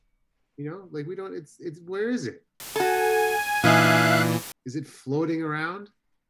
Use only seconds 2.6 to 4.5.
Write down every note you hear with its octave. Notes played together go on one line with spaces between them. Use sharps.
F#4 A4 G#5
A#2 E3 D4 D#4 E5 F5 F#6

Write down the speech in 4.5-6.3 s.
Is it floating around?